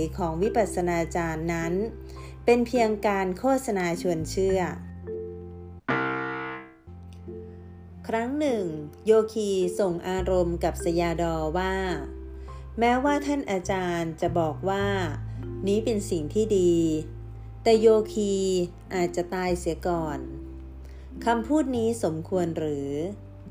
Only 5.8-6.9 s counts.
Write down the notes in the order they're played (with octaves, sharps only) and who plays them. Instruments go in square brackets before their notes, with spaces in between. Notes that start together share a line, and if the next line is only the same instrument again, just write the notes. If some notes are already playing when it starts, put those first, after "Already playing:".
[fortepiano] C2 C3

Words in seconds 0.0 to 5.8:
ของวิปัสสนาจารย์นั้นเป็นเพียงการโฆษณาชวนเชื่อ